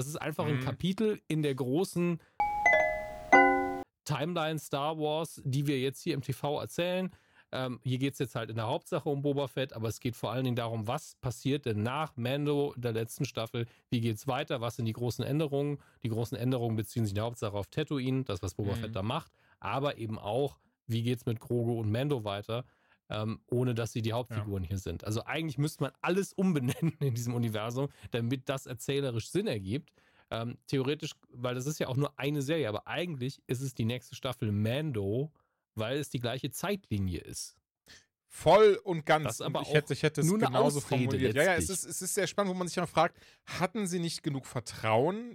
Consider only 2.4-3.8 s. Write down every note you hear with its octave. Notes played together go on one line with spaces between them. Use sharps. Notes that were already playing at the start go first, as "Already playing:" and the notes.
Already playing: G#5
F5
D#5
F5
C#4 F#4 C5 F5